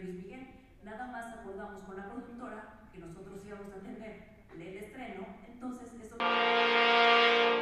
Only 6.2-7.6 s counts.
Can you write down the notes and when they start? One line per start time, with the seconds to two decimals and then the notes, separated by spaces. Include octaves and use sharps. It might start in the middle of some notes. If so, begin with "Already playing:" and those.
Already playing: G2 D3 F3 A#3